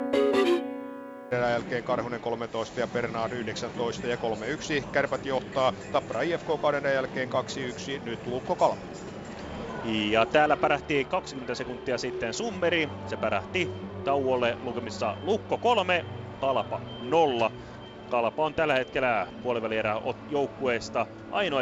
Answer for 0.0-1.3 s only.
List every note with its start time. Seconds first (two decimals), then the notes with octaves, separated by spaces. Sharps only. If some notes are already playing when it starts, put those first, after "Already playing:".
Already playing: B3 C#4
0.13 B3 C#4 G#4
0.33 B3 C#4 G4
0.45 F4